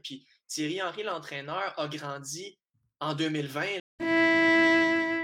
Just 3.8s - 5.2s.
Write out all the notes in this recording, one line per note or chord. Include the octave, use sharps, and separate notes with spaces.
E4